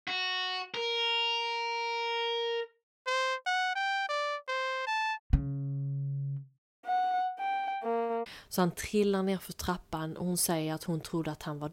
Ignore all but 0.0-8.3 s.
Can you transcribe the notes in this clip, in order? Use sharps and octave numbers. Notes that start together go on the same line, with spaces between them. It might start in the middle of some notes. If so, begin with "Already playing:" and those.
F#4
A#4
C5
F#5
G5
D5
C5
A5
C#3
F#5
G5
A#3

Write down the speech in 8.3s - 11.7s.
Så han trillar ner för trappan och hon säger att hon trodde att han var